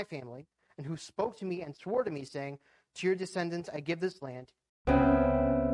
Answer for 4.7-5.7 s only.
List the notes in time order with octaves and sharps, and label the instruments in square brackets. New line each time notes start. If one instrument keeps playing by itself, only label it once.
[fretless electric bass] C#2 [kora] C#3 C4 [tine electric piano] B3 B4 E5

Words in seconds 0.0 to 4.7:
family, and who spoke to me and swore to me, saying, To your descendants I give this land,